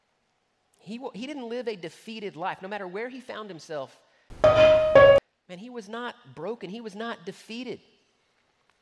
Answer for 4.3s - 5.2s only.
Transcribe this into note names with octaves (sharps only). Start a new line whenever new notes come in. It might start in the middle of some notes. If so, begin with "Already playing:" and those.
D#5
C#5